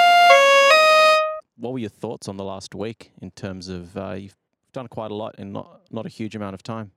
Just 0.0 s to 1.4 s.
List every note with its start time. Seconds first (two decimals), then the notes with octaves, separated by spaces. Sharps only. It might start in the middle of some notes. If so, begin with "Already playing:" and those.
Already playing: F5
0.30 C#5
0.70 D#5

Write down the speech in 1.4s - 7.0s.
what were your thoughts on the last week in terms of uh, you've done quite a lot in not not a huge amount of time?